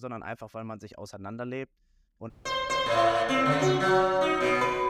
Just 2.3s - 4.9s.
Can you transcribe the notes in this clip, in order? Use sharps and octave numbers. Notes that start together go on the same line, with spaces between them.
C5
C5
A2
C4
C#3
F#4
F#3
D#4
B2
B4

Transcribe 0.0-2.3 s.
sondern einfach, weil man sich auseinanderlebt und